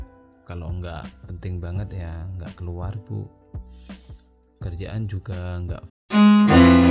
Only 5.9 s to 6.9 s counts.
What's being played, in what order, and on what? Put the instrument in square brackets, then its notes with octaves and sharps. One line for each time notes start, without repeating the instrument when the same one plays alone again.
[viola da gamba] G#3
F2 E3